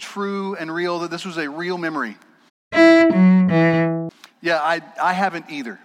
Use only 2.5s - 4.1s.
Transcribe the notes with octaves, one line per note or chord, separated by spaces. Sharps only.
E4
F#3
E3